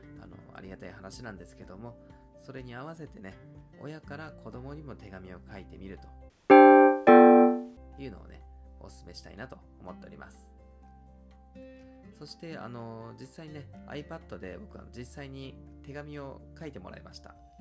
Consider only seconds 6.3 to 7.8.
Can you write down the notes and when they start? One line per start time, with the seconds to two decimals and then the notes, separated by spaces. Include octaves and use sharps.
6.50 D4 G4 C5 G5
7.07 B3 F4 A4 D5 G5